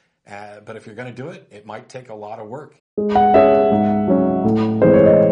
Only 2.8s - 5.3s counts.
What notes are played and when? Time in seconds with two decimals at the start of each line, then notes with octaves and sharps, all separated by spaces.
2.97 G#3
3.15 F#5
3.34 C#4 G#4 C#5 E5
3.72 G#2
4.08 F#3 C#4
4.44 A2
4.81 E3 G#3 C4 C5
4.94 C#5
5.06 D#5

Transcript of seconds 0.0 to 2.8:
Uh, but if you're going to do it, it might take a lot of work.